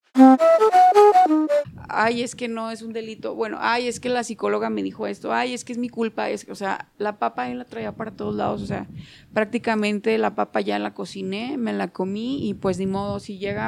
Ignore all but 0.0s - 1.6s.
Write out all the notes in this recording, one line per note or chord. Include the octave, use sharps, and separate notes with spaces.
C4
E5
A4
F#5
G#4
F#5
D#4
D5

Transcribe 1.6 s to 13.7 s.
ay, es que no es un delito, bueno, ay, es que la psicóloga me dijo esto, ay, es que es mi culpa, es que, o sea, la papa él la traía para todos lados, o sea, prácticamente la papa ya la cociné, me la comí y pues ni modo, si llega